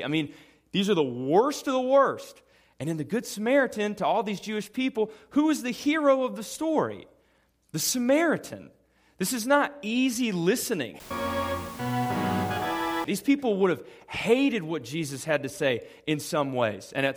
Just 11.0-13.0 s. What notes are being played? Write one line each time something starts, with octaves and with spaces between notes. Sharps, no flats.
F2 A#3 C#4 C#5 D6
B2 B3
G2 A#2 D#3 F#3 G#3 B3
G#4 D5 D#5 F5 F#5 G#5
E4 B4 G#5 A5 D6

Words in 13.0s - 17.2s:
These people would have hated what Jesus had to say in some ways and at